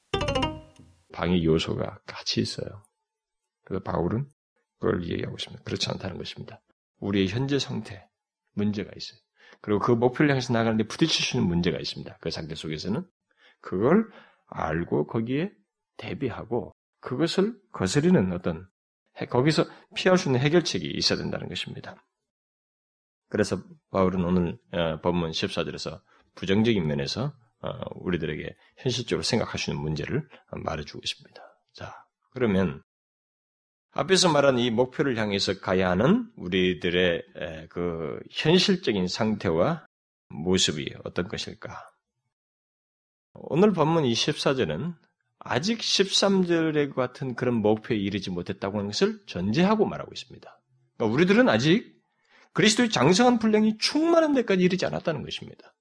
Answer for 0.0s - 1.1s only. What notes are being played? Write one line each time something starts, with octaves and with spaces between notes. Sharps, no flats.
G4
D4
C#4
C4
D#4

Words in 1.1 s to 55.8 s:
방해 요소가 같이 있어요. 그래서 바울은 그걸 얘기하고 있습니다. 그렇지 않다는 것입니다. 우리의 현재 상태, 문제가 있어요. 그리고 그 목표를 향해서 나가는데 부딪힐 수 있는 문제가 있습니다. 그 상태 속에서는 그걸 알고 거기에 대비하고 그것을 거스리는 어떤 거기서 피할 수 있는 해결책이 있어야 된다는 것입니다. 그래서 바울은 오늘 어, 본문 14절에서 부정적인 면에서 어, 우리들에게 현실적으로 생각할 수 있는 문제를 말해주고 있습니다. 자, 그러면 앞에서 말한 이 목표를 향해서 가야 하는 우리들의 그 현실적인 상태와 모습이 어떤 것일까? 오늘 본문 24절은 아직 13절의 같은 그런 목표에 이르지 못했다고 하는 것을 전제하고 말하고 있습니다. 그러니까 우리들은 아직 그리스도의 장성한 분량이 충만한 데까지 이르지 않았다는 것입니다.